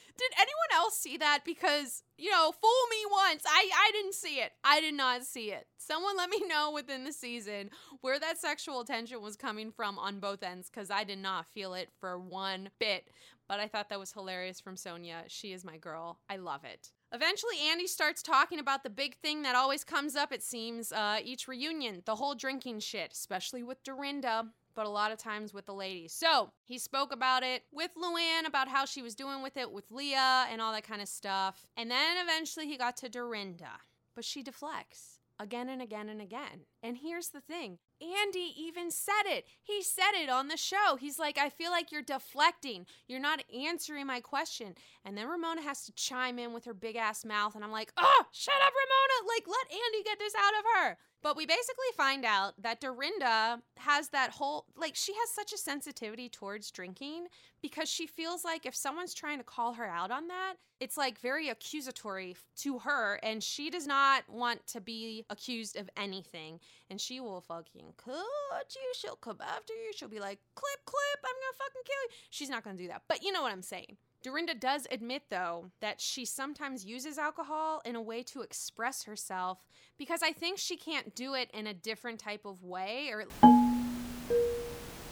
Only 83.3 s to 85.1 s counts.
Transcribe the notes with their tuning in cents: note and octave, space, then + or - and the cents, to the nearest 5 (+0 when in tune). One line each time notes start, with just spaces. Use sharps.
B3 -30
A#4 +35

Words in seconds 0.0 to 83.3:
Did anyone else see that? Because, you know, fool me once. I, I didn't see it. I did not see it. Someone let me know within the season where that sexual tension was coming from on both ends because I did not feel it for one bit. But I thought that was hilarious from Sonja. She is my girl. I love it. Eventually, Andy starts talking about the big thing that always comes up, it seems, uh, each reunion the whole drinking shit, especially with Dorinda. but a lot of times with the ladies. So he spoke about it with Luann, about how she was doing with it with Leah and all that kind of stuff. And then eventually he got to Dorinda, but she deflects again and again and again. And here's the thing Andy even said it. He said it on the show. He's like, I feel like you're deflecting. You're not answering my question. And then Ramona has to chime in with her big ass mouth. And I'm like, oh, shut up, Ramona. Like, let Andy get this out of her. But we basically find out that Dorinda has that whole, like, she has such a sensitivity towards drinking because she feels like if someone's trying to call her out on that, it's like very accusatory to her. And she does not want to be accused of anything. And she will fucking cut you. She'll come after you. She'll be like, clip, clip, I'm gonna fucking kill you. She's not gonna do that. But you know what I'm saying. Dorinda does admit, though, that she sometimes uses alcohol in a way to express herself because I think she can't do it in a different type of way, or at